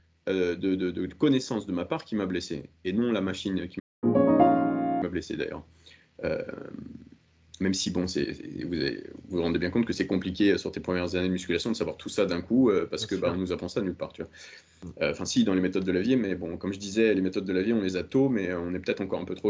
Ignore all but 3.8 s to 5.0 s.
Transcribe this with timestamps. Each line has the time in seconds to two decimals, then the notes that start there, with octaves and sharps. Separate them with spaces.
4.03 A#2 F3 G#3
4.15 C#4 C#5
4.27 D#4 D#5
4.39 F4 F5